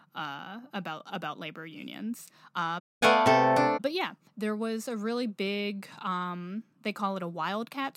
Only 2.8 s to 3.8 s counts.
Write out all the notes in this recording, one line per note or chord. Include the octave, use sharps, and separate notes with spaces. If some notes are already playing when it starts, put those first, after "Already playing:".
A3 B3 D5 F5 F#5 G#5
C3 A4
D4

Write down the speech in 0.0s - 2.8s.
uh, about about labor unions. Uh,